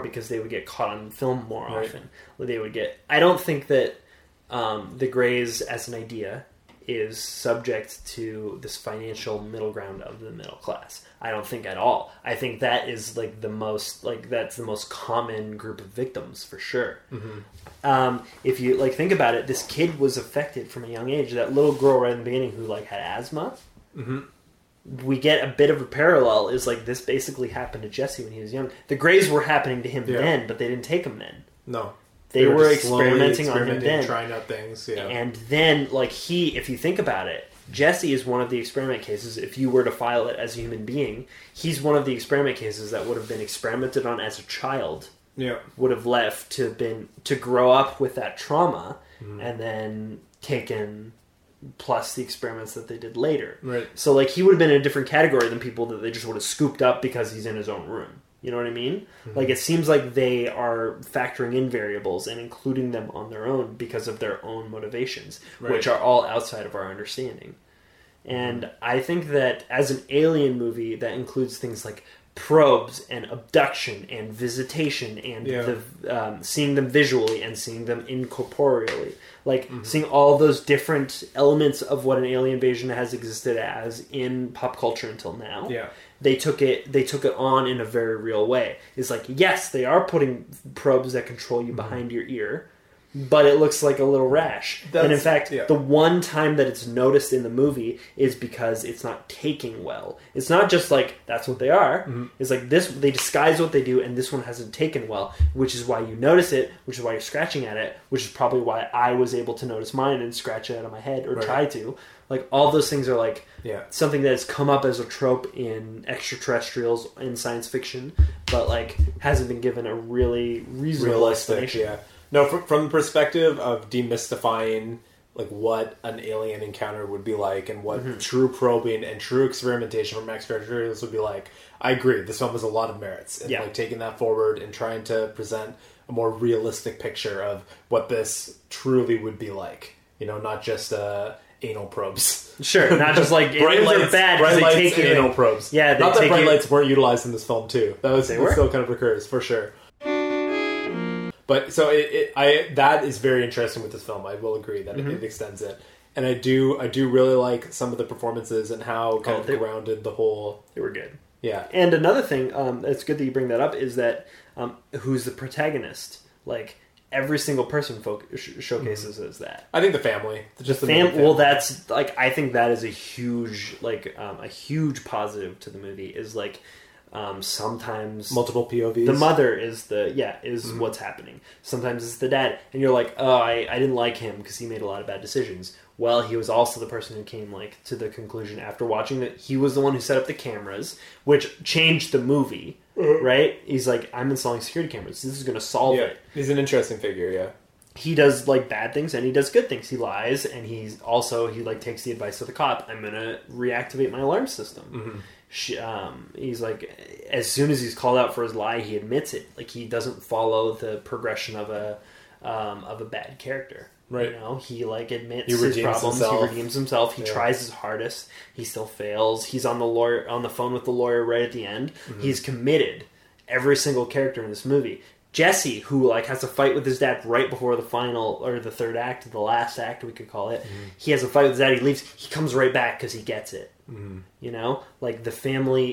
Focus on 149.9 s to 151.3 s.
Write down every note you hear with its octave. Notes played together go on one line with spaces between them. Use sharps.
D4 F#4
E4 G#4
F3 A#3